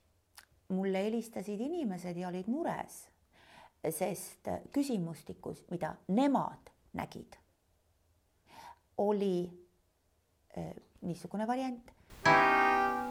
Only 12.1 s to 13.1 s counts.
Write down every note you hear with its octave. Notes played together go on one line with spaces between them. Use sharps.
B3 C#4 D#4 E4 G4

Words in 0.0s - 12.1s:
mulle helistasid inimesed ja olid mures, sest küsimustikus, mida nemad nägid, oli äh, niisugune variant,